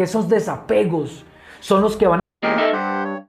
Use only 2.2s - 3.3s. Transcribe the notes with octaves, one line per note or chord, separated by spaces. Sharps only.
E2 A#2 G#3 G4 A#4 D#5
D#4 A4 E5
G2 G4 C5 F#5
C#5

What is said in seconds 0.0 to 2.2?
esos desapegos son los que van